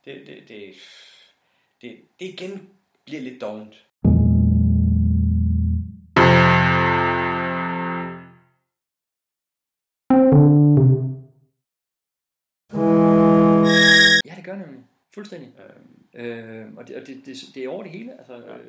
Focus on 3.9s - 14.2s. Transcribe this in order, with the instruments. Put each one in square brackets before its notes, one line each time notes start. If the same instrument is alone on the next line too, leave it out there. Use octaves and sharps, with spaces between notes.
[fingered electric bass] E2 A#2 F#3 G#3
[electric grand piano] F2 C3
[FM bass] C4
D3
C3
[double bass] E3 G#3
[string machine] G#6 A#6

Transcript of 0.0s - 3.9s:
Det, det, det, det, det igen bliver lidt dovent.